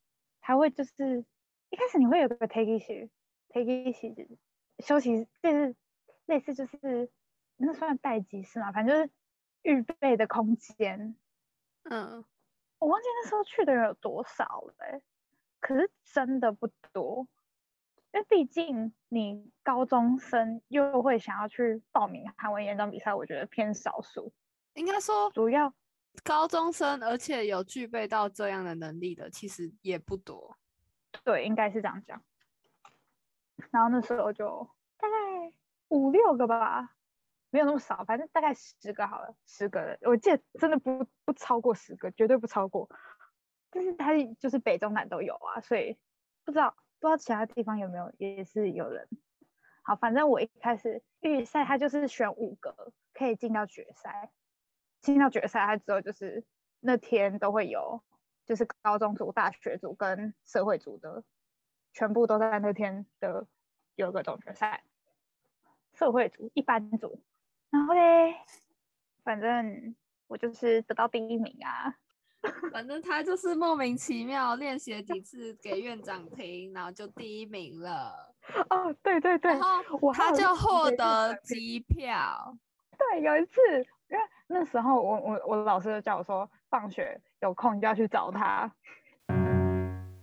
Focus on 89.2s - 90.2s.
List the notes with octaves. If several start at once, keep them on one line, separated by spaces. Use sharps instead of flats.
F#2
F#2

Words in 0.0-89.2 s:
他会就是 一开始你会有个 take it take it 休息，就是类似就是那算待机室嘛，反正就是预备的空间。嗯，我忘记那时候去的人有多少了欸、可是真的不多，因为毕竟你高中生又会想要去报名韩文演讲比赛，我觉得偏少数。应该说主要高中生，而且有具备到这样的能力的，其实也不多。对，应该是这样讲。然后那时候就大概五六个吧，没有那么少，反正大概十个好了，十个人，我记得真的不不超过十个，绝对不超过。但是他就是北中南都有啊，所以不知道不知道其他地方有没有也是有人。好，反正我一开始预赛它就是选五个可以进到决赛，进到决赛它之后就是那天都会有，就是高中组、大学组跟社会组的，全部都在那天的有个总决赛。社会组、一般组，然后嘞，反正我就是得到第一名啊。反正他就是莫名其妙练习了几次给院长听，然后就第一名了，哦，对对对然，后他就获得机票。对，有一次，因为那时候我我我老师就叫我说，放学有空你就要去找他。